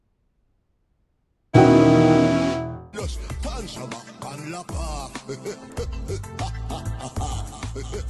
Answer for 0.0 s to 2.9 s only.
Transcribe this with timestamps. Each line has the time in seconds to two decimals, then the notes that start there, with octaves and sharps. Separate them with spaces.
1.54 E1 B2 D#3 E3 C#4 E4 F#4 G5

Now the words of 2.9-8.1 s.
just stand so back and lap off.